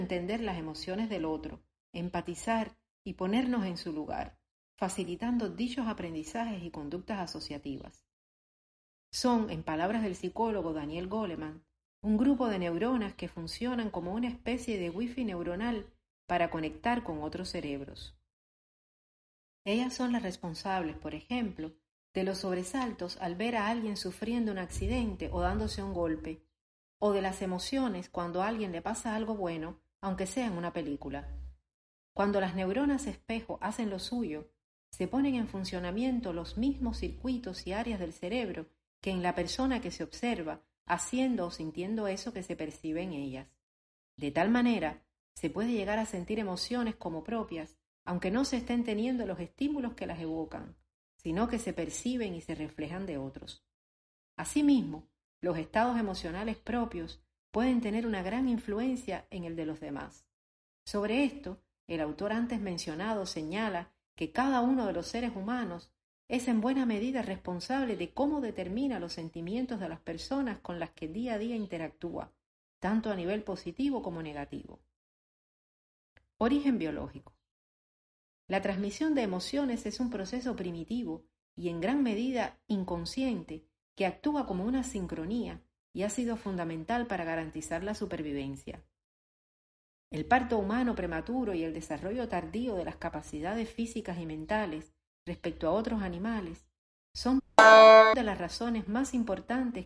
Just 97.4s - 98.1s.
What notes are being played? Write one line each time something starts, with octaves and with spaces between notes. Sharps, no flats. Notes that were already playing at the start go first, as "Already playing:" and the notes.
A3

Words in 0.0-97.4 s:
entender las emociones del otro, empatizar y ponernos en su lugar, facilitando dichos aprendizajes y conductas asociativas. Son, en palabras del psicólogo Daniel Goleman, un grupo de neuronas que funcionan como una especie de wifi neuronal para conectar con otros cerebros. Ellas son las responsables, por ejemplo, de los sobresaltos al ver a alguien sufriendo un accidente o dándose un golpe, o de las emociones cuando a alguien le pasa algo bueno, aunque sea en una película. Cuando las neuronas espejo hacen lo suyo, se ponen en funcionamiento los mismos circuitos y áreas del cerebro que en la persona que se observa, haciendo o sintiendo eso que se percibe en ellas. De tal manera, se puede llegar a sentir emociones como propias, aunque no se estén teniendo los estímulos que las evocan, sino que se perciben y se reflejan de otros. Asimismo, los estados emocionales propios pueden tener una gran influencia en el de los demás. Sobre esto, el autor antes mencionado señala que cada uno de los seres humanos es en buena medida responsable de cómo determina los sentimientos de las personas con las que día a día interactúa, tanto a nivel positivo como negativo. Origen biológico. La transmisión de emociones es un proceso primitivo y en gran medida inconsciente actúa como una sincronía y ha sido fundamental para garantizar la supervivencia. El parto humano prematuro y el desarrollo tardío de las capacidades físicas y mentales respecto a otros animales son